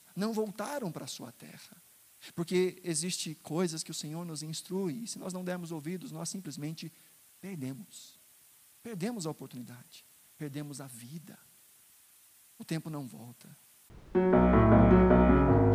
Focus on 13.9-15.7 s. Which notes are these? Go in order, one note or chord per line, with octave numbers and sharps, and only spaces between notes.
F#3
B1
A2
B1
F#3
B1
C#3
G#1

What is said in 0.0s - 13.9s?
não voltaram para a sua terra. Porque existe coisas que o Senhor nos instrui, e se nós não dermos ouvidos, nós simplesmente perdemos. Perdemos a oportunidade, perdemos a vida. O tempo não volta.